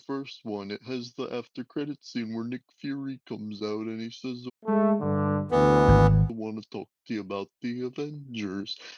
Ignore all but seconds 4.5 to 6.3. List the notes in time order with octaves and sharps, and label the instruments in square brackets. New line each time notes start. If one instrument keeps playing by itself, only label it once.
[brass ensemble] G#3 A3
G2 D3
[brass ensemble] D2 [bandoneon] E3 B3
[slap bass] G#1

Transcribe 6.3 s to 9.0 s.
want to talk to you about the Avengers.